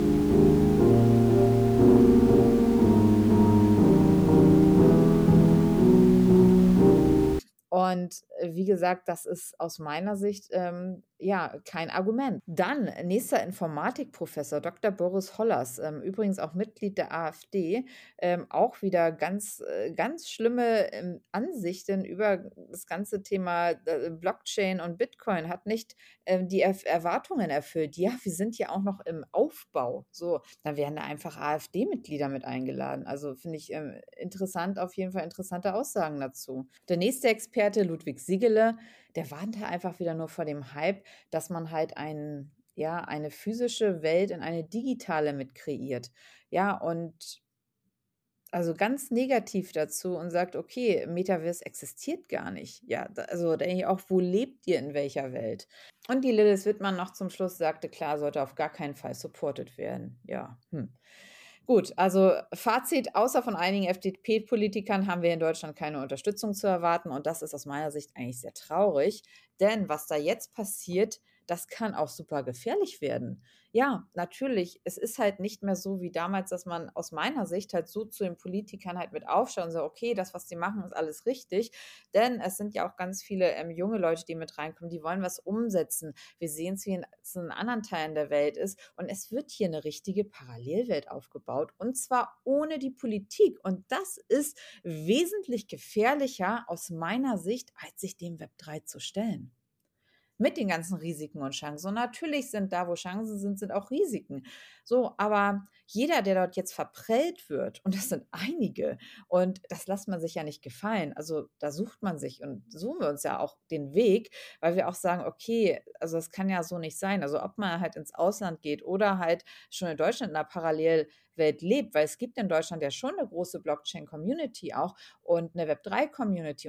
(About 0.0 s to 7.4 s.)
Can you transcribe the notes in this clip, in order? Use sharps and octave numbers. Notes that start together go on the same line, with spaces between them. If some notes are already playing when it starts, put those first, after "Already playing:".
Already playing: D#2 D3 F3 G#3
D#2 D3 F3 G#3
A#2 G3 C4 F4
A#2 G3 C4 F4
C#2 B2 G3 A#3
C#2 B2 G3 A#3
G#2 F3 A3
G#2 F3 A3
G#1 F#2 D#3 G3
G#1 F#2 D#3 G3
E2 C3 E3 G#3
E2 C3 E3 G#3
B1 B2 F#3
B1 B2 F#3
C#2 C3 D#3 G3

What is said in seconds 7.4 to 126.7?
Und äh, wie gesagt, das ist aus meiner Sicht ähm, ja, kein Argument. Dann nächster Informatikprofessor, Dr. Boris Hollers, ähm, übrigens auch Mitglied der AfD, ähm, auch wieder ganz, äh, ganz schlimme ähm, Ansichten über das ganze Thema äh, Blockchain und Bitcoin, hat nicht ähm, die er Erwartungen erfüllt. Ja, wir sind ja auch noch im Aufbau. So, dann werden da einfach AfD-Mitglieder mit eingeladen. Also finde ich ähm, interessant, auf jeden Fall interessante Aussagen dazu. Der nächste Experte, Ludwig Siegele, der warnte einfach wieder nur vor dem Hype, dass man halt ein, ja, eine physische Welt in eine digitale mit kreiert. Ja, und also ganz negativ dazu und sagt, okay, Metaverse existiert gar nicht. Ja, also denke ich auch, wo lebt ihr in welcher Welt? Und die Lilith Wittmann noch zum Schluss sagte, klar, sollte auf gar keinen Fall supported werden. Ja, hm. Gut, also Fazit, außer von einigen FDP-Politikern haben wir in Deutschland keine Unterstützung zu erwarten. Und das ist aus meiner Sicht eigentlich sehr traurig, denn was da jetzt passiert, das kann auch super gefährlich werden. Ja, natürlich, es ist halt nicht mehr so wie damals, dass man aus meiner Sicht halt so zu den Politikern halt mit aufschaut und so, okay, das, was die machen, ist alles richtig. Denn es sind ja auch ganz viele ähm, junge Leute, die mit reinkommen, die wollen was umsetzen. Wir sehen es, wie es in anderen Teilen der Welt ist. Und es wird hier eine richtige Parallelwelt aufgebaut. Und zwar ohne die Politik. Und das ist wesentlich gefährlicher aus meiner Sicht, als sich dem Web 3 zu stellen mit den ganzen Risiken und Chancen. Und natürlich sind da, wo Chancen sind, sind auch Risiken. So, aber jeder, der dort jetzt verprellt wird, und das sind einige, und das lässt man sich ja nicht gefallen. Also da sucht man sich und suchen wir uns ja auch den Weg, weil wir auch sagen, okay, also es kann ja so nicht sein. Also ob man halt ins Ausland geht oder halt schon in Deutschland in einer Parallelwelt lebt, weil es gibt in Deutschland ja schon eine große Blockchain-Community auch und eine Web3-Community